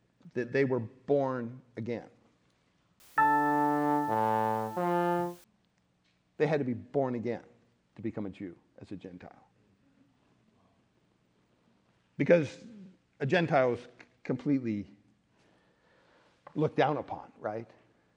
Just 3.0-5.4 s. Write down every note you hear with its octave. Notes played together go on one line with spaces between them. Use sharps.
D3 A5 E6 A6
A2
F3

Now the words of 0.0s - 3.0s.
that they were born again.